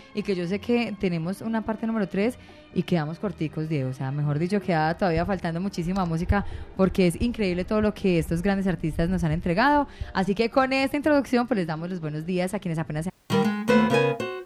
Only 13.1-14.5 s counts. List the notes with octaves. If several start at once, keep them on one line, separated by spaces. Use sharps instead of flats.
D#3 G3 A#4
G#3
D#2 A3 B3 F#4 B4 C5
C#3 B3 A#4 G#5
F#4 C5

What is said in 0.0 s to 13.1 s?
y que yo sé que tenemos una parte número 3 y quedamos corticos, Diego. O sea, mejor dicho, queda todavía faltando muchísima música porque es increíble todo lo que estos grandes artistas nos han entregado. Así que con esta introducción, pues les damos los buenos días a quienes apenas se